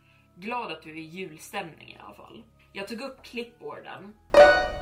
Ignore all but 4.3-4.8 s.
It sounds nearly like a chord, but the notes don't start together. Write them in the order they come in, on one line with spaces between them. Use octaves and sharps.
D#5 D5 F#5